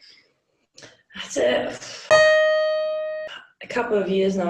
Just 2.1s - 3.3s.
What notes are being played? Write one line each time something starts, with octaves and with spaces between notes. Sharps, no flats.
D#5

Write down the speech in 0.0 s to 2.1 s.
That's a,